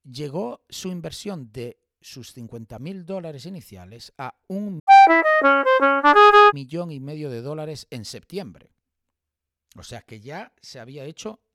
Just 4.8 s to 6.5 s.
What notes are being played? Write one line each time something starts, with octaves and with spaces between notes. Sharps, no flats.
G5
E4
D#5
C#4
C5
C#4
D4
G#4
G#4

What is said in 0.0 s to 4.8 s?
llegó su inversión de sus 50 mil dólares iniciales a un